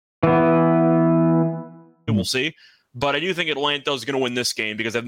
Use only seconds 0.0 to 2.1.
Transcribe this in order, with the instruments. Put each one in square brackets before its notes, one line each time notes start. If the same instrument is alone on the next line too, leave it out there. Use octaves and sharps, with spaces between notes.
[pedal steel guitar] E3 B3